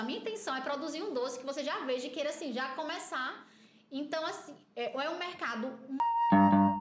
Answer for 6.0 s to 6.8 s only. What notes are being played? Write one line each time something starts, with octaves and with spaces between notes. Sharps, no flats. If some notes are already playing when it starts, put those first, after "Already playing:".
Already playing: A#5
G2
G2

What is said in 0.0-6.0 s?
A minha intenção é produzir um doce que você já veja e queira assim, já começar. Então, assim, é, é um mercado